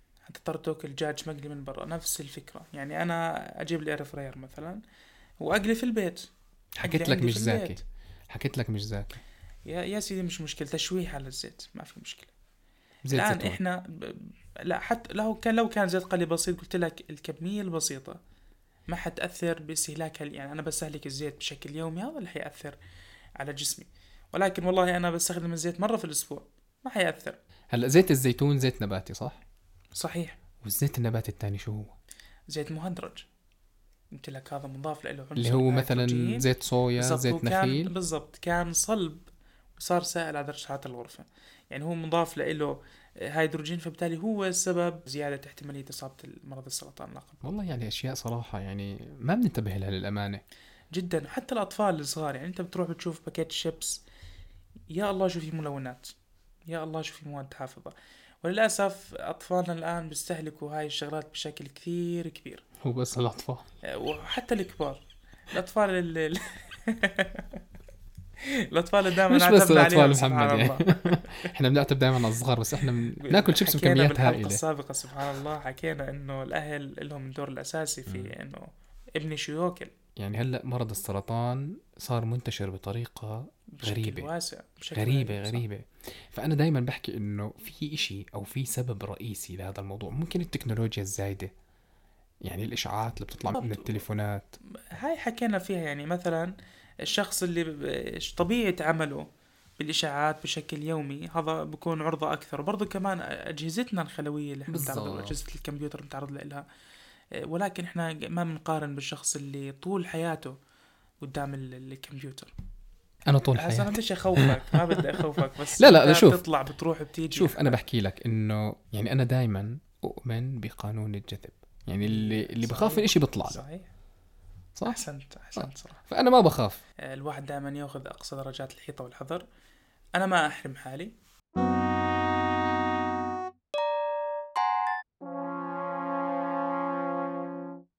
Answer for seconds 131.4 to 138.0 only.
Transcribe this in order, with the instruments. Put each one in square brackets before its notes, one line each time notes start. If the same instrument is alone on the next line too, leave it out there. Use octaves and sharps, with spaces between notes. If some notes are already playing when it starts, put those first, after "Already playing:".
[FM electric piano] F#2 B3 C4 [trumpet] D#4 [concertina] F#4
[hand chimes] D5 A#5
F#5 G#5 A#5 C6
A6
[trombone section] F3 C#4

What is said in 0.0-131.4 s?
هتضطر تاكل دجاج مقلي من برا نفس الفكرة. يعني أنا أجيب الإير فراير مثلا وأقلي في البيت. حكيت لك مش زاكي. حكيت لك مش زاكي. يا يا سيدي مش مشكلة تشويح على الزيت ما في مشكلة. زيت الآن زيتون. إحنا ب... لا حتى لو كان لو كان زيت قلي بسيط قلت لك الكمية البسيطة ما حتأثر باستهلاك يعني أنا بستهلك الزيت بشكل يومي هذا اللي حيأثر على جسمي. ولكن والله أنا بستخدم الزيت مرة في الأسبوع ما حيأثر. هلا زيت الزيتون زيت نباتي صح؟ صحيح. والزيت النباتي الثاني شو هو؟ زيت مهدرج. قلت لك هذا مضاف له عنصر اللي هو مثلا. زيت صويا زيت نخيل. بالضبط كان صلب وصار سائل على درجة حرارة الغرفة. يعني هو مضاف له هيدروجين فبالتالي هو سبب زيادة احتمالية إصابة المرض السرطان لاقب والله يعني أشياء صراحة يعني ما بننتبه لها للأمانة. جدا حتى الأطفال الصغار يعني أنت بتروح بتشوف باكيت شيبس يا الله شو في ملونات يا الله شو في مواد حافظة وللأسف أطفالنا الآن بيستهلكوا هاي الشغلات بشكل كثير كبير. هو بس الأطفال. وحتى الكبار. الأطفال اللي الأطفال اللي دائما مش بس الأطفال محمد. يعني. إحنا بنعتب دائما على الصغار بس إحنا بناكل شيبس بكميات هائلة. السابقة سبحان الله حكينا إنه الأهل لهم الدور الأساسي. في إنه ابني شو ياكل. يعني هلأ مرض السرطان صار منتشر بطريقة بشكل غريبة. واسع بشكل غريبة غريب، صح. غريبة فأنا دايما بحكي إنه في إشي أو في سبب رئيسي لهذا الموضوع ممكن التكنولوجيا الزايدة يعني الإشعاعات اللي بتطلع من. التليفونات هاي حكينا فيها يعني مثلا الشخص اللي طبيعة عمله بالإشاعات بشكل يومي هذا بكون عرضة أكثر وبرضه كمان أجهزتنا الخلوية اللي إحنا بنتعرض أجهزة الكمبيوتر بنتعرض لها ولكن إحنا ما بنقارن بالشخص اللي طول حياته قدام ال- الكمبيوتر. أنا طول هسا أنا حياتي. بديش أخوفك؟ ما بدي أخوفك بس لا، لا، شوف. بتطلع بتروح بتيجي. شوف أنا بحكي لك إنه يعني أنا دايما أؤمن بقانون الجذب. يعني اللي اللي بخاف من. إشي بيطلع له. صحيح. صح؟ أحسنت أحسنت صراحة. فأنا ما بخاف. الواحد دائما يأخذ أقصى درجات الحيطة والحذر. أنا ما أحرم حالي.